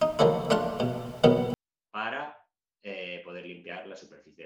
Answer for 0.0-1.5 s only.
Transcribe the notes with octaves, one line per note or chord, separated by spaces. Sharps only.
D#4
D#3 F3 F#3 A3 E4
A3 D4 F4 F#5 A5
B2
B2 D#3 F#3 B3